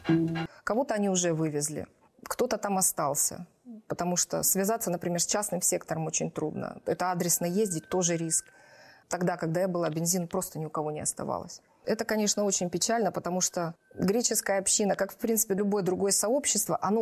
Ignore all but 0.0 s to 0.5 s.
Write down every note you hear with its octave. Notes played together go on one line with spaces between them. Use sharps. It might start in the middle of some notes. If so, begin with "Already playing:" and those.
E3
E4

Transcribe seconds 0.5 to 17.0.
Кого-то они уже вывезли, кто-то там остался потому что связаться, например, с частным сектором очень трудно. Это адресно ездить тоже риск. Тогда, когда я была, бензин просто ни у кого не оставалось. Это, конечно, очень печально, потому что греческая община, как, в принципе, любое другое сообщество, оно